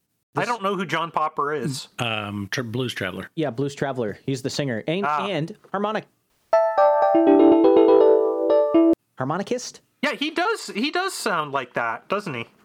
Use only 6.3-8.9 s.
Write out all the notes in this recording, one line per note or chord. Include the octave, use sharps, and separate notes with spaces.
E5 A5
D5 G5
D5 G5
E4
D4 G4
E4 A4
E4 A4
G4 B4
E4 A4
G4 B4
A4 D5
A4 D5
E4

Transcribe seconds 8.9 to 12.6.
harmonicist. yeah he does he does sound like that doesn't he